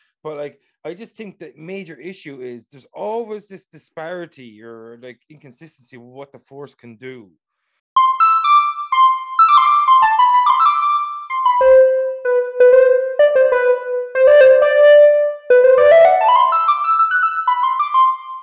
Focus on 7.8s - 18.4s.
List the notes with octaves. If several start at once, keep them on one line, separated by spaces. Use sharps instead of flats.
C6
E6
D6
C6
E6
D6
C6
D6
C6
A5
B5
B5
D6
C6
E6
D6
D6
C6
B5
C5
B4
B4
C5
D5
C5
B4
C5
D5
C5
D5
B4
C5
D5
E5
F#5
A5
B5
C6
E6
D6
E6
E6
F#6
E6
B5
C6
D6
C6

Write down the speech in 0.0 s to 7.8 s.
But like, I just think the major issue is there's always this disparity or like inconsistency with what the force can do.